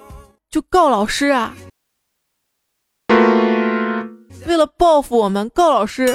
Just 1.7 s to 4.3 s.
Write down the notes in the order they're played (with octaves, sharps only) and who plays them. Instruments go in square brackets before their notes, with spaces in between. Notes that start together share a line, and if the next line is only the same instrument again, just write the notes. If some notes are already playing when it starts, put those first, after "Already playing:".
[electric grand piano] A3 A#3 F4 F#4 A#4 B4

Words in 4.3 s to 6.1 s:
为了报复我们，告老师。